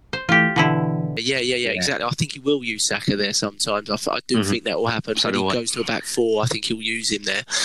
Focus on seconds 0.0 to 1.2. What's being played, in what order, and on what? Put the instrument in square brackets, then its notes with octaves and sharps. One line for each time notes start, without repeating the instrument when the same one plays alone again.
[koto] C5
[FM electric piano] E3 A3 [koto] F4 G4
[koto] B2 D3 E4 [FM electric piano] E3